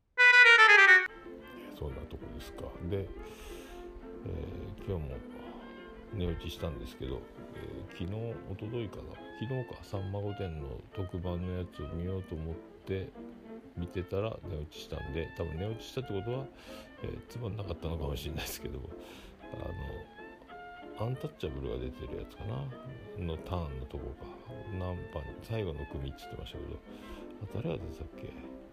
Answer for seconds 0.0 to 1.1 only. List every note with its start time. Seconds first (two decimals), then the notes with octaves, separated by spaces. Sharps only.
0.19 B4
0.32 B4
0.45 A#4
0.58 A4
0.68 G#4
0.77 G4
0.87 F#4